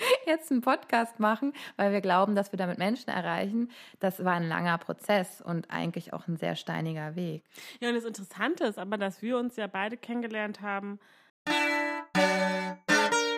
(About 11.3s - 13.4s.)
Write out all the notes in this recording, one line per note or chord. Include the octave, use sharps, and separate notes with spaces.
D4 E4
F#3 D4
G#3 D4 C5
A#4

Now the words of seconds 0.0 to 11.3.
jetzt einen Podcast machen, weil wir glauben, dass wir damit Menschen erreichen. Das war ein langer Prozess und eigentlich auch ein sehr steiniger Weg. Ja, und das Interessante ist aber, dass wir uns ja beide kennengelernt haben,